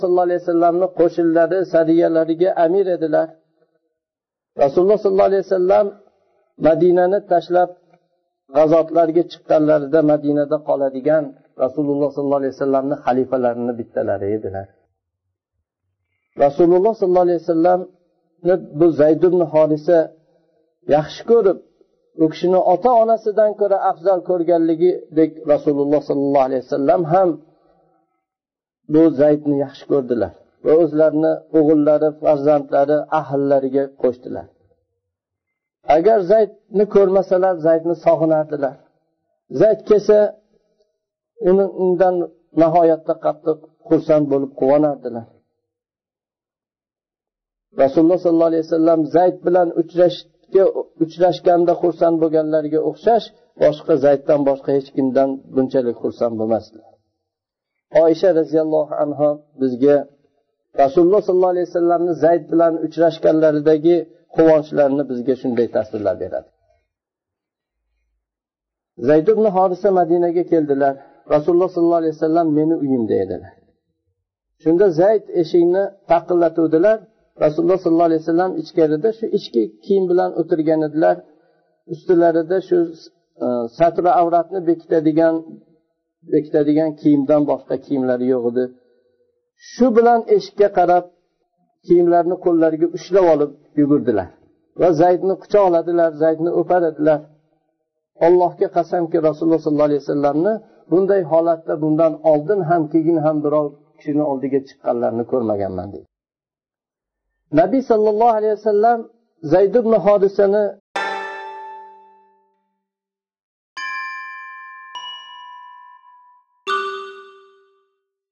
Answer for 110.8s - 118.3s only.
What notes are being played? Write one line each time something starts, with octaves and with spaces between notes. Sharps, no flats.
G3 A4
C6 G#6 A6 D7
B5
G4 D6 D#6 F#6 G7